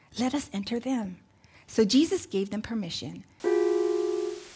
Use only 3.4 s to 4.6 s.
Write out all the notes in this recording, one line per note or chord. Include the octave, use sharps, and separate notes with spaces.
F4 F#4 G#4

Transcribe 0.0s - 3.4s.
Let us enter them. So Jesus gave them permission.